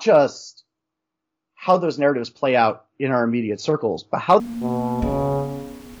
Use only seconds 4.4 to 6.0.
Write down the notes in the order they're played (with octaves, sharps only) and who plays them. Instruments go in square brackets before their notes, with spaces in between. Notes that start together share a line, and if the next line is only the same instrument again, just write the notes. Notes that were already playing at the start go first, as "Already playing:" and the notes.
Already playing: [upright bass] A#3
[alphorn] B2
[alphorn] C#3 [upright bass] B3